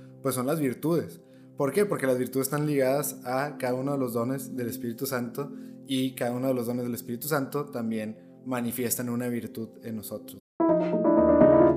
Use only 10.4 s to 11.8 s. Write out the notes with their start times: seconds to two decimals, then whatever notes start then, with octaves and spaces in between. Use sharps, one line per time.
10.60 E4
10.68 F3 D#4
10.80 D#4
10.92 A3 D#4
11.04 D4 E4
11.17 D#2 D#4
11.29 D4
11.41 C#3 D#4
11.52 E4
11.60 F4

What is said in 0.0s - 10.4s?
pues son las virtudes. ¿Por qué? Porque las virtudes están ligadas a cada uno de los dones del Espíritu Santo y cada uno de los dones del Espíritu Santo también manifiestan una virtud en nosotros,